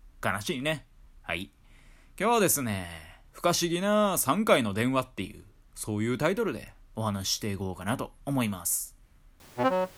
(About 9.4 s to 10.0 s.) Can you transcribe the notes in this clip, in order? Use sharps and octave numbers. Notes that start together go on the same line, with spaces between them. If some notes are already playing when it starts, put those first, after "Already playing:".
B2
C4
F#3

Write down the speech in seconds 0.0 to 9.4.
悲しいね。はい。今日はですね、不可思議な3回の電話っていう、そういうタイトルでお話ししていこうかなと思います。